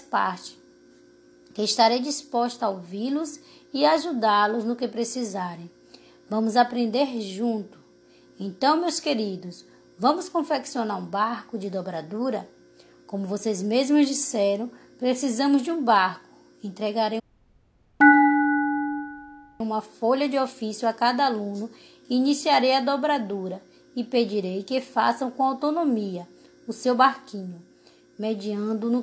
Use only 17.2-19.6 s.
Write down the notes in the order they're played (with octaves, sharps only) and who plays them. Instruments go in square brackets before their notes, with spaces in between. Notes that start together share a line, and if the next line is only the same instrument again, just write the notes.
[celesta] D4 G#5 F#6 B6